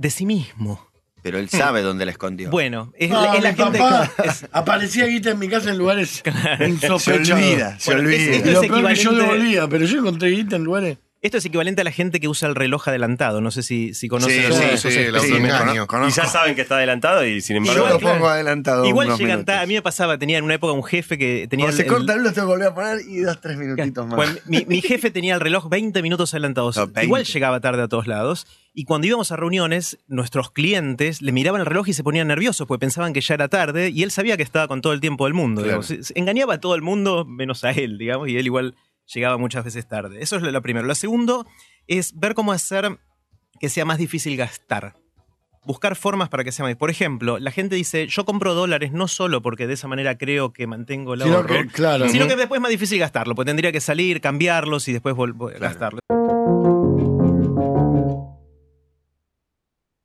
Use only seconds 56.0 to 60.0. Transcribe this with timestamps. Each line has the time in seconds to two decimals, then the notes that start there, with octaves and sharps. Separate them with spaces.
56.10 A#3
56.28 A#3
56.46 F3
56.64 F3
56.83 F#1
57.01 F#1
57.19 F2
57.38 F#1
57.57 C#3
57.75 D2
57.93 C#3